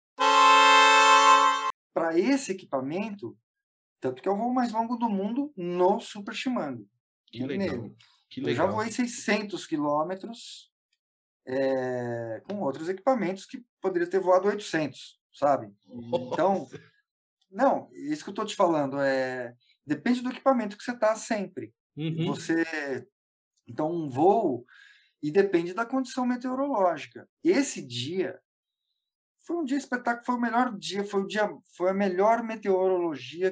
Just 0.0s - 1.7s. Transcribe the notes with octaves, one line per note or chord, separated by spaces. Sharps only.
C#4 A4 C5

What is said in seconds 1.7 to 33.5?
para esse equipamento, tanto que é o voo mais longo do mundo no Super Chimango. Que legal. Que legal. Eu já voei 600 quilômetros é, com outros equipamentos que poderia ter voado 800 sabe? Então, não, isso que eu estou te falando é depende do equipamento que você está sempre. Uhum. Você então um voo e depende da condição meteorológica. Esse dia foi um dia espetáculo, foi o melhor dia, foi o dia, foi a melhor meteorologia